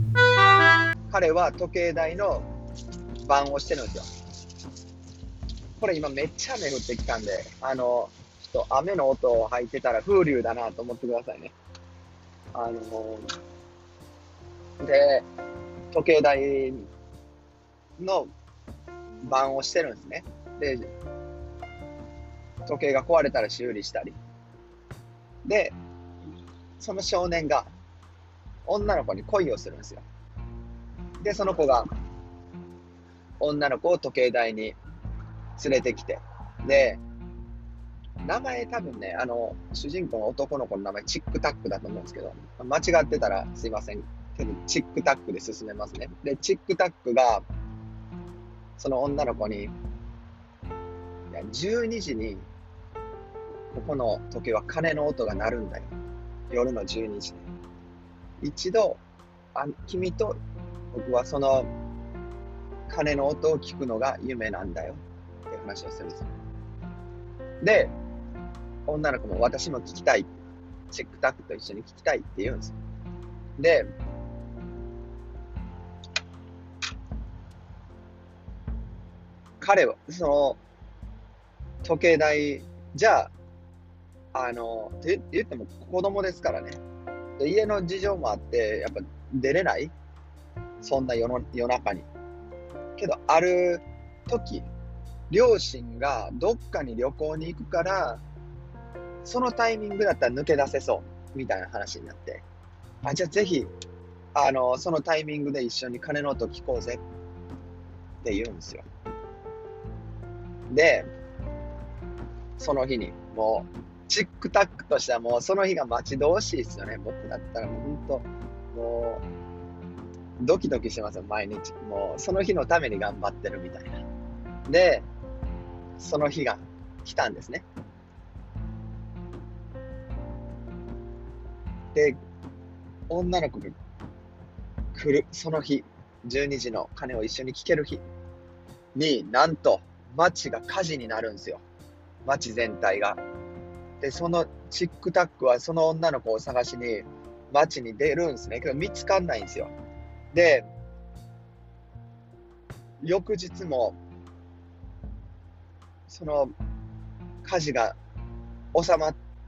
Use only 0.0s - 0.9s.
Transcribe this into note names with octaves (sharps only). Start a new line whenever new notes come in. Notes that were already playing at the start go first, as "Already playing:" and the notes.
Already playing: A2
B4
G4
E4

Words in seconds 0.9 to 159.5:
彼は時計台の番をしてるんですよ。これ今めっちゃ雨降ってきたんで、あの、ちょっと雨の音を入ってたら風流だなと思ってくださいね。あので、時計台の番をしてるんですね。で、時計が壊れたら修理したり。で、その少年が女の子に恋をするんですよ。で、その子が女の子を時計台に連れてきて、で、名前多分ね、あの、主人公の男の子の名前、チックタックだと思うんですけど、間違ってたらすいませんけど、チックタックで進めますね。で、チックタックが、その女の子に、い や、12時に、ここの時計は鐘の音が鳴るんだよ。夜の12時で。一度、あ君と僕はその鐘の音を聞くのが夢なんだよって話をするんですよ。で、女の子も私も聞きたい。チェックタックと一緒に聞きたいって言うんですよ。で、彼は、その、時計台、じゃあ、あの、って言っても子供ですからね。家の事情もあって、やっぱ出れない？そんな夜の夜中に。けど、ある時、両親がどっかに旅行に行くから、そのタイミングだったら抜け出せそう、みたいな話になって、あ、じゃあぜひ、あの、そのタイミングで一緒に鐘の音聞こうぜって言うんですよ。で、その日に、もう、チックタックとしてはもうその日が待ち遠しいですよね。僕だったらもう本当、もう、ドキドキしてますよ、毎日。もう、その日のために頑張ってるみたいな。で、その日が来たんですね。で、女の子が来る、その日、12時の鐘を一緒に聞ける日 に、なんと、街が火事になるんですよ。街全体が。で、そのチックタックはその女の子を探しに街に出るんですね。けど見つかんないんですよ。で、翌日も、その火事が収まっ